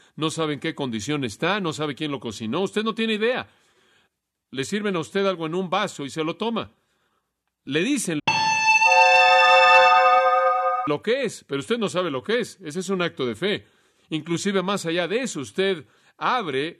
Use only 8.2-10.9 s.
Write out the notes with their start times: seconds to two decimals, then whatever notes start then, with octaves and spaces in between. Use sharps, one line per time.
8.28 A5
8.85 C5 F#5 D#6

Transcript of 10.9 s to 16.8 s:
lo que es, pero usted no sabe lo que es. Ese es un acto de fe. Inclusive más allá de eso, usted abre